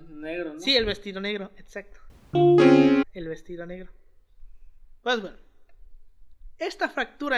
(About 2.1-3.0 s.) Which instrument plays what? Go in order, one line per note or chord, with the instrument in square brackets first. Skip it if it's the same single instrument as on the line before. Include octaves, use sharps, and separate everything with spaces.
[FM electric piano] D3 F4
[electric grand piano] C4 C#4 G#4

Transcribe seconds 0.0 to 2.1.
negro, ¿no? Sí, el vestido negro, exacto.